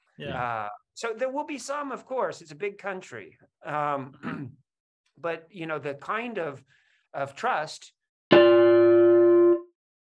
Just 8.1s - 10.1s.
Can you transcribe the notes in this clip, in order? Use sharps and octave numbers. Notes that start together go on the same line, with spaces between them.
F4 D5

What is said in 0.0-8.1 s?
Yeah. Uh, so there will be some, of course. It's a big country, um, but you know the kind of of trust